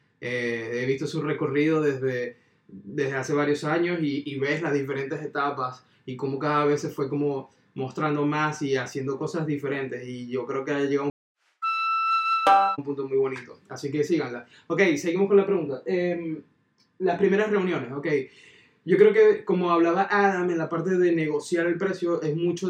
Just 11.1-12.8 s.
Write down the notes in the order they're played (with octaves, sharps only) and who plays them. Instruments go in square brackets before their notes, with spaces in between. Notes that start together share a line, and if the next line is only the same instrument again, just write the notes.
[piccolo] E6
[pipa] G3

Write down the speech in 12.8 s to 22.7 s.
un punto muy bonito. Así que síganla. Ok, seguimos con la pregunta. Eh, las primeras reuniones, ok. Yo creo que, como hablaba Adam en la parte de negociar el precio, es mucho